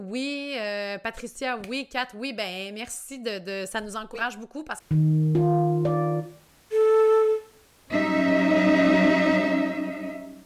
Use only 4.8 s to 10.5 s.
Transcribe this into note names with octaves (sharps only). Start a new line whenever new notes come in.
D#3
F4
D5
A4
F#3 G3 C#4 D#4 E5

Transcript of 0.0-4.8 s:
oui, euh, Patricia, oui, Kat, oui, ben merci de, de ça nous encourage beaucoup parce